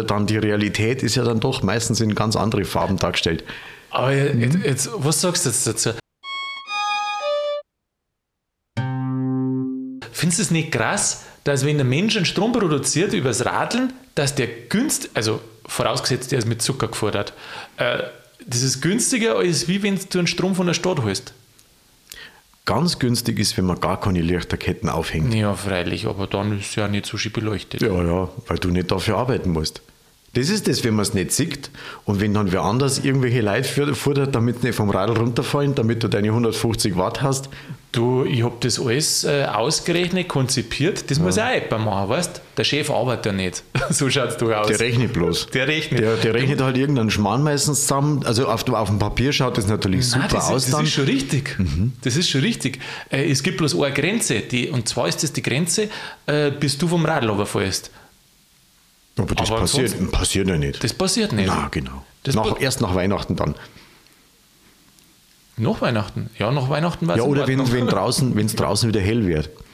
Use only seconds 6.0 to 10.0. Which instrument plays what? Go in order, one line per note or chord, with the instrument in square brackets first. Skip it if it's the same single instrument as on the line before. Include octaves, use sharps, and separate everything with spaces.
[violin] C#6
G#5 D#6
D5
[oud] C3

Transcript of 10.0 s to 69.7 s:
Findest du es nicht krass, dass wenn der Mensch einen Strom produziert übers Radeln, dass der günstig, also vorausgesetzt, der ist mit Zucker gefordert, äh, das ist günstiger, als wie wenn du einen Strom von der Stadt holst? Ganz günstig ist, wenn man gar keine Lichterketten aufhängt. Ja, freilich, aber dann ist es ja nicht so schön beleuchtet. Ja, ja, weil du nicht dafür arbeiten musst. Das ist das, wenn man es nicht sieht und wenn dann wer anders irgendwelche Leute fordert, damit sie nicht vom Radl runterfallen, damit du deine 150 Watt hast. Du, ich habe das alles äh, ausgerechnet, konzipiert, das muss auch jemand machen, weißt Der Chef arbeitet ja nicht. so schaut es doch aus. Der rechnet bloß. Der rechnet. Der, der rechnet halt irgendeinen Schmarrn meistens zusammen. Also auf, auf dem Papier schaut das natürlich super Nein, das, aus ist, das dann. ist schon richtig. Das ist schon richtig. Äh, es gibt bloß eine Grenze, die, und zwar ist das die Grenze, äh, bis du vom Radl runterfällst. Aber das aber passiert, passiert ja nicht. Das passiert nicht. Na, genau. Nach, erst nach Weihnachten dann. Nach Weihnachten. Ja, nach Weihnachten war Ja, oder wenn wenn draußen, wenn es draußen wieder hell wird.